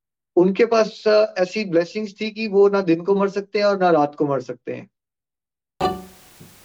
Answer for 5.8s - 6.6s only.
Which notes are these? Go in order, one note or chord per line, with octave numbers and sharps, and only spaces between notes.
F#3 D4 F#4 D5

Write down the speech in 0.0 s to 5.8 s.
उनके पास ऐसी ब्लेसिंग्स थी कि वो ना दिन को मर सकते हैं और ना रात को मर सकते हैं।